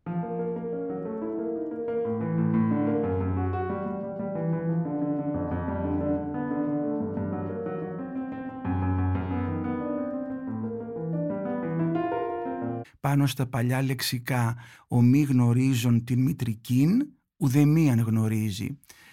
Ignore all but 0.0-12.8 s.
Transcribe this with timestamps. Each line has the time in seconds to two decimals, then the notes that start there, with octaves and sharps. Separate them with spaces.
0.06 F3
0.23 A#3
0.39 A#3
0.56 A#3
0.73 C#4
0.89 F#3
1.05 A3
1.22 E4
1.39 A#3
1.55 D#4
1.71 A#3
1.88 A#3
2.05 A2
2.21 E3
2.38 A2
2.54 A2
2.71 D3
2.87 A#3
3.03 F#2
3.21 F#2
3.37 F#4
3.53 F#4
3.70 G3
3.86 G3
4.03 G3
4.19 G3
4.35 E3
4.53 E3
4.69 F3
4.85 D3
5.02 D3
5.19 D3
5.34 F2
5.51 F2
5.68 G3
5.84 D3
6.01 D3
6.17 D3
6.34 B3
6.51 D3
6.67 D3
6.84 A3
7.00 G2
7.17 G2
7.33 F#3
7.49 A#3
7.66 F#3
7.82 F#3
7.99 C4
8.15 C4
8.32 C4
8.49 C4
8.65 F#2
8.82 F#2
8.98 F#2
9.15 F#2
9.31 B3
9.47 D#3
9.64 B3
9.80 D4
9.98 C4
10.13 C4
10.30 C4
10.47 A2
10.63 A#3
10.80 A#3
10.96 E3
11.13 D4
11.30 G3
11.45 B3
11.63 E3
11.79 E4
11.95 F4
12.12 A#4
12.29 F4
12.45 C4
12.62 A#2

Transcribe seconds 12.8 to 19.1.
πάνω στα παλιά λεξικά «Ο μη γνωρίζον την μητρικήν, ουδεμίαν γνωρίζει».